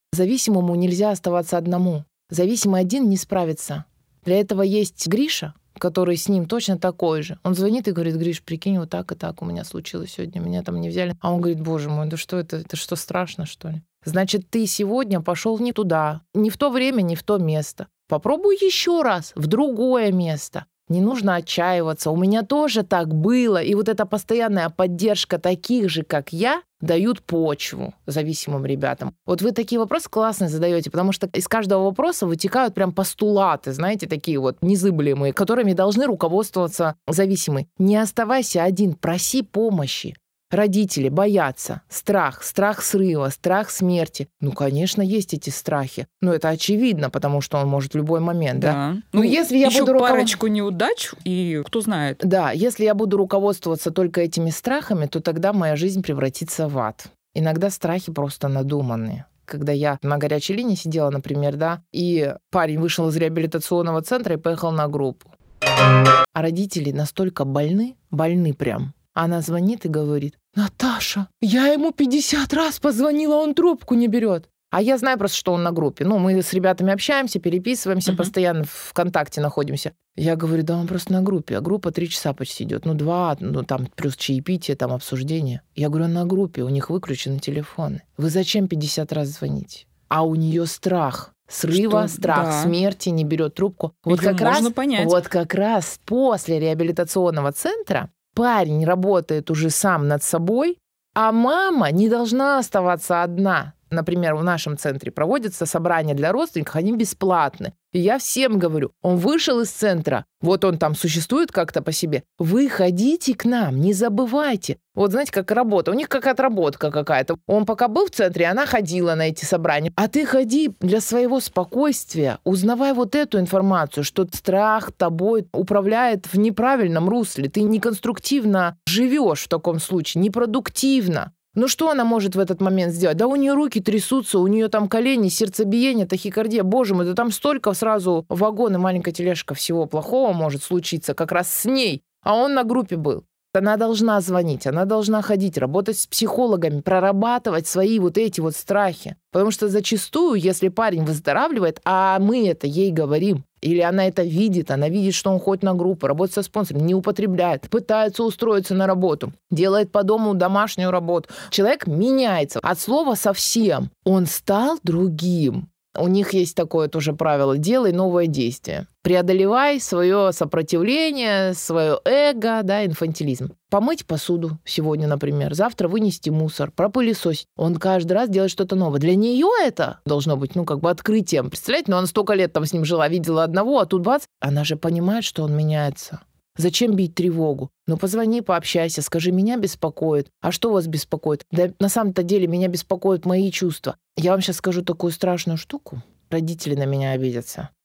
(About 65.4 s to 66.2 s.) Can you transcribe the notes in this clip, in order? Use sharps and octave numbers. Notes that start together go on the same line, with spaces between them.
D#5 A#5
C3 G3 C5 D#5
E3 C5 E5